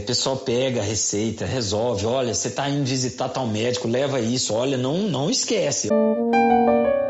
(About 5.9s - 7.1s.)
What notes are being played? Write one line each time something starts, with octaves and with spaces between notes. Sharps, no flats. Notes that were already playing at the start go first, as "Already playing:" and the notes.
Already playing: A3 D5
A#3
G5
F#5
D5
C#5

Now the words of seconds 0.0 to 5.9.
pessoal pega a receita, resolve, olha, você está indo visitar tal médico, leva isso, olha, não, não esquece,